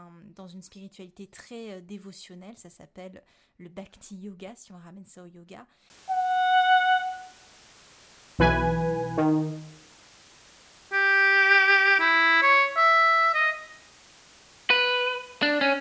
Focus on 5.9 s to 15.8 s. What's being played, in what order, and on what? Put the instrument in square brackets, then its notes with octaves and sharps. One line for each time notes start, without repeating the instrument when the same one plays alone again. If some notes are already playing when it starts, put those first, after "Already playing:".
[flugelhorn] F#5
[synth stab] B1 E3 B4 G#5
D#3
[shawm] G4
E4
C#5
E5
D#5
[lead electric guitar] B4
D4
C#4